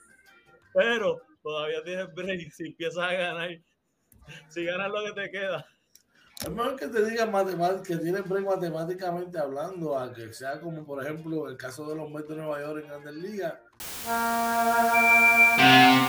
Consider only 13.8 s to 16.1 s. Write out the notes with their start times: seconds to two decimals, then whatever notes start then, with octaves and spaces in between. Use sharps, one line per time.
14.03 A#3
14.93 D7
15.59 C3 F#5